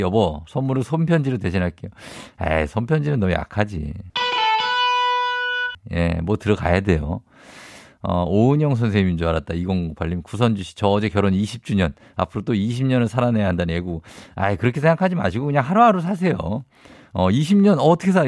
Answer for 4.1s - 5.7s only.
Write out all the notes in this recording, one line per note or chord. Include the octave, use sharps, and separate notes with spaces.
B4
B4
A4
B4